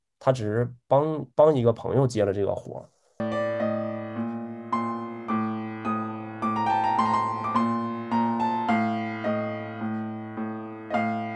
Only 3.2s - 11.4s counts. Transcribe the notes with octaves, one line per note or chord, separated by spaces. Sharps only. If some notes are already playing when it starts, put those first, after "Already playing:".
Already playing: A2 D5
D5
A2 D#5
A#2
A#2 C6
A2 D6
A2 D#6
A2 D6
A#5
G5
A5
A#5
A2 C6
A#5
C6
D6
A#2 C6
A#2 A#5
A5
A2 F5
A2 D#5
A2
A2
D#5
A2 F5